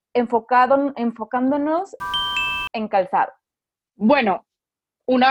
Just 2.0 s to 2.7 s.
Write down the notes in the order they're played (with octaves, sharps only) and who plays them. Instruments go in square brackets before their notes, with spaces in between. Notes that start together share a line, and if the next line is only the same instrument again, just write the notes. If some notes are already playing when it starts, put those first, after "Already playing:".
Already playing: [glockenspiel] B5 D6 G6
G7
E7